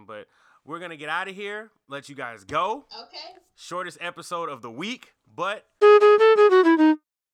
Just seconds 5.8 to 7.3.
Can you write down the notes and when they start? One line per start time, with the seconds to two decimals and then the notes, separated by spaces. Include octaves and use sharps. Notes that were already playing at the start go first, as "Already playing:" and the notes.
5.82 G#4
6.01 G#4
6.19 A4
6.37 G#4
6.50 F#4
6.64 E4
6.78 D#4